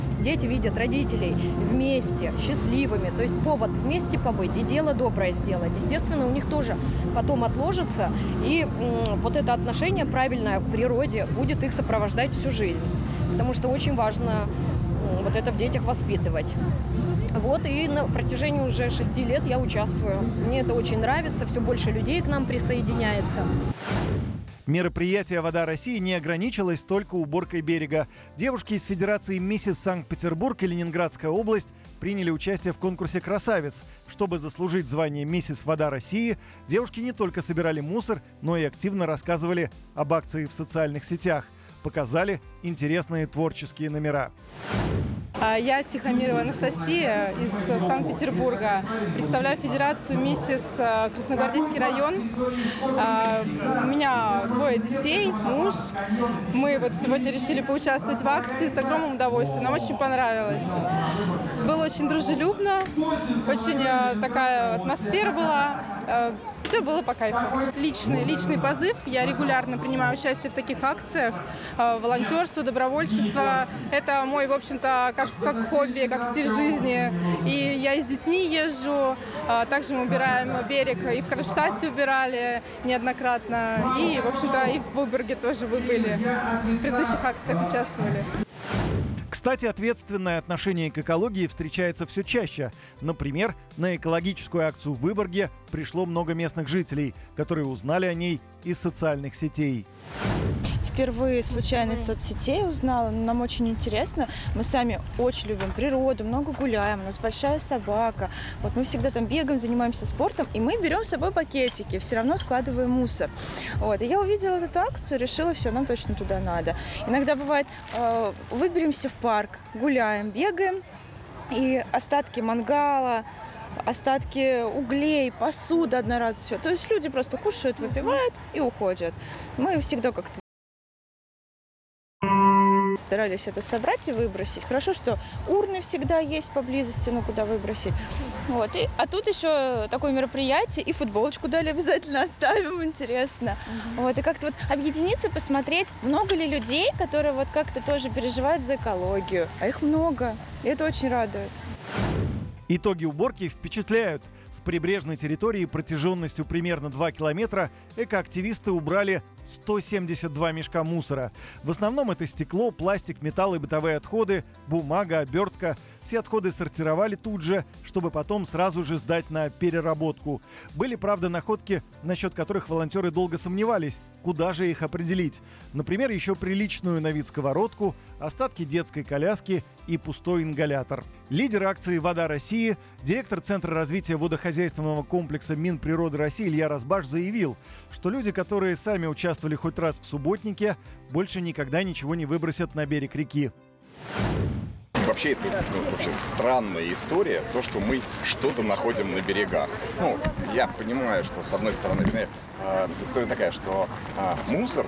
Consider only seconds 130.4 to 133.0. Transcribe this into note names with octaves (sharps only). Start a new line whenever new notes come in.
G3 B5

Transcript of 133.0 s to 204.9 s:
старались это собрать и выбросить. Хорошо, что урны всегда есть поблизости, ну куда выбросить. Вот. И, а тут еще такое мероприятие, и футболочку дали обязательно оставим, интересно. Угу. Вот. И как-то вот объединиться, посмотреть, много ли людей, которые вот как-то тоже переживают за экологию. А их много. И это очень радует. Итоги уборки впечатляют– прибрежной территории протяженностью примерно 2 километра экоактивисты убрали 172 мешка мусора. В основном это стекло, пластик, металл и бытовые отходы, бумага, обертка. Все отходы сортировали тут же, чтобы потом сразу же сдать на переработку. Были, правда, находки, насчет которых волонтеры долго сомневались, куда же их определить. Например, еще приличную на вид сковородку, остатки детской коляски и пустой ингалятор. Лидер акции «Вода России», директор Центра развития водохозяйственного комплекса Минприроды России Илья Разбаш заявил, что люди, которые сами участвовали хоть раз в субботнике, больше никогда ничего не выбросят на берег реки. Вообще это ну, вообще странная история, то, что мы что-то находим на берегах. Ну, я понимаю, что с одной стороны, э, история такая, что э, мусор,